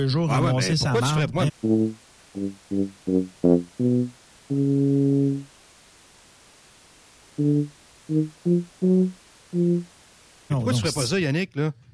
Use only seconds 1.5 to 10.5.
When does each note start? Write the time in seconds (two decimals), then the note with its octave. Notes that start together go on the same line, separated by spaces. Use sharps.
1.64 A2
2.36 G2
2.71 G2
3.08 F#2
3.44 F2
3.79 B2
4.51 C#3
7.39 D3
8.10 D#3
8.46 F3
8.82 F#3
9.54 F3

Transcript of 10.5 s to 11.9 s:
tu ferais pas ça, Yannick, là?